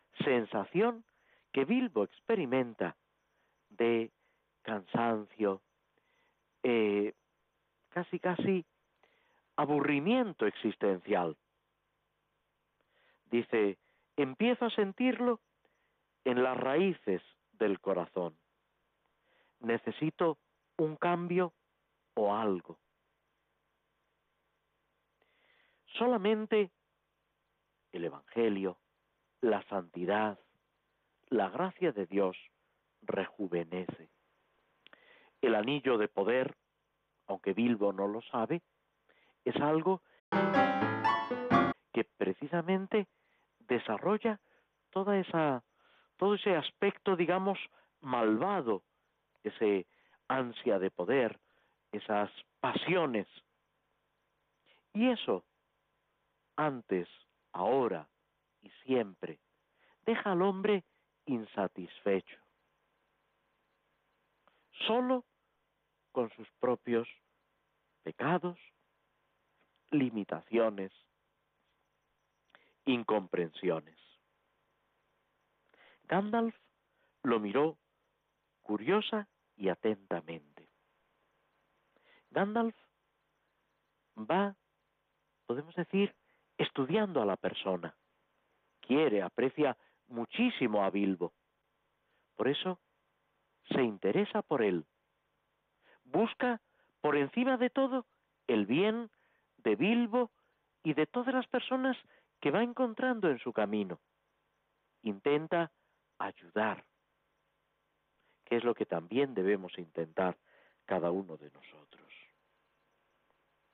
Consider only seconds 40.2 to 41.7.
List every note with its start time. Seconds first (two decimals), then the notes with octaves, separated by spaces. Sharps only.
40.32 E3 F#3 G3
40.54 G3 C4 C#4 G4 C#5
40.81 A2 C#4
41.04 A5 B5 C#6
41.31 B3
41.51 E2 C3 C#4 F4 C#6 D6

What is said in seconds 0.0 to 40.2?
sensación que Bilbo experimenta de cansancio, eh, casi casi aburrimiento existencial. Dice, empiezo a sentirlo en las raíces del corazón. Necesito un cambio o algo. Solamente el Evangelio, la santidad, la gracia de Dios rejuvenece. El anillo de poder, aunque Bilbo no lo sabe, es algo